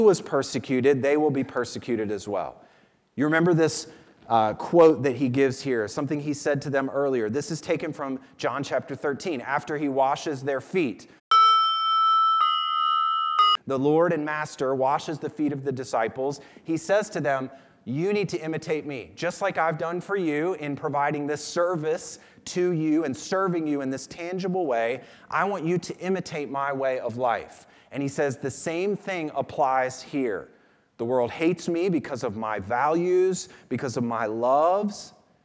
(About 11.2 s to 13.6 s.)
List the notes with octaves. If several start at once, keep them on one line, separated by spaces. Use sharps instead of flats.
E6
D#6
D#6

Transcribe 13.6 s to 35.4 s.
the Lord and Master washes the feet of the disciples. He says to them, You need to imitate me, just like I've done for you in providing this service to you and serving you in this tangible way. I want you to imitate my way of life. And he says, The same thing applies here. The world hates me because of my values, because of my loves